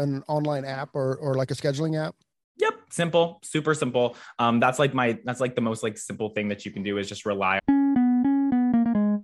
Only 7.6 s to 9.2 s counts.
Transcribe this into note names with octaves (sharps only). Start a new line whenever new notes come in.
C#4
B3
C#4
B3
A#3
A#3
G#3